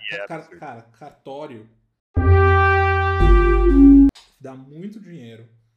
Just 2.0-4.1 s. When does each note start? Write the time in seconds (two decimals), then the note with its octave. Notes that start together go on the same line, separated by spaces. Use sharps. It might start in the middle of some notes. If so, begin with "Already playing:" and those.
2.17 F2 G4
3.20 G1 F4
3.69 C#4